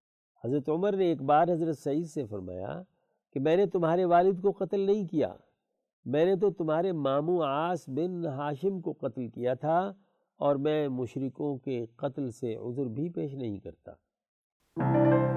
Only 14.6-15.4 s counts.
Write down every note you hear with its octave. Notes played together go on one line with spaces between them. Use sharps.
C2 C3 E3
D4 D5
D5
C5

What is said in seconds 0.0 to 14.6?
حضرت عمر نے ایک بار حضرت سعید سے فرمایا کہ میں نے تمہارے والد کو قتل نہیں کیا، میں نے تو تمہارے ماموں آس بن ہاشم کو قتل کیا تھا اور میں مشرکوں کے قتل سے عذر بھی پیش نہیں کرتا۔